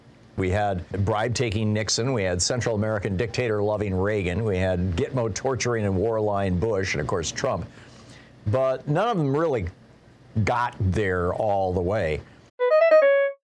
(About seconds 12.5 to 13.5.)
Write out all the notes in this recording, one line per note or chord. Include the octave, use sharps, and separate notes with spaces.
B4
D#5
E5
D#5
C#5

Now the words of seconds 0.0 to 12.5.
We had bribe taking Nixon. We had Central American dictator loving Reagan. We had Gitmo torturing and warline Bush, and of course, Trump. But none of them really got there all the way.